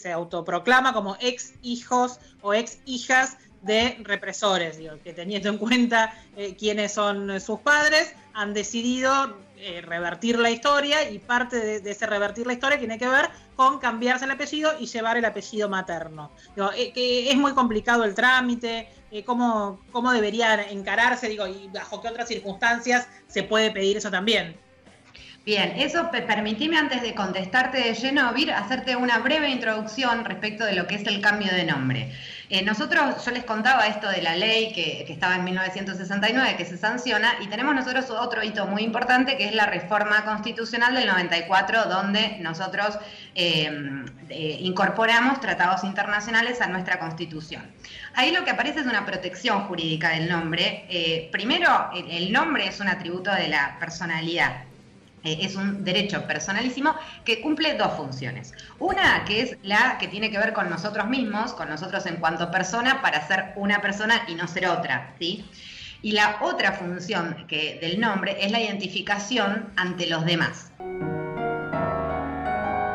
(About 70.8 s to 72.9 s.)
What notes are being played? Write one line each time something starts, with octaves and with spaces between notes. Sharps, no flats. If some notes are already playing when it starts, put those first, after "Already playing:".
Already playing: F#3 F#5
D#3
A#3 F5
D#2 E5
C#4 F#5
G#3 F#5
G5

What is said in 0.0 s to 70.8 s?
se autoproclama como ex hijos o ex hijas de represores, digo, que teniendo en cuenta eh, quiénes son sus padres, han decidido eh, revertir la historia y parte de, ese revertir la historia tiene que ver con cambiarse el apellido y llevar el apellido materno. Eh, que es muy complicado el trámite, cómo, cómo debería encararse, digo, y bajo qué otras circunstancias se puede pedir eso también. Bien, eso pe- permitime antes de contestarte de lleno, Vir, hacerte una breve introducción respecto de lo que es el cambio de nombre. Eh, nosotros, yo les contaba esto de la ley que, que estaba en 1969, que se sanciona, y tenemos nosotros otro hito muy importante, que es la reforma constitucional del 94, donde nosotros eh, eh, incorporamos tratados internacionales a nuestra constitución. Ahí lo que aparece es una protección jurídica del nombre. Eh, primero, el nombre es un atributo de la personalidad. Eh, es un derecho personalísimo que cumple dos funciones. Una que es la que tiene que ver con nosotros mismos, con nosotros en cuanto persona, para ser una persona y no ser otra, ¿sí? Y la otra función que, del nombre es la identificación ante los demás,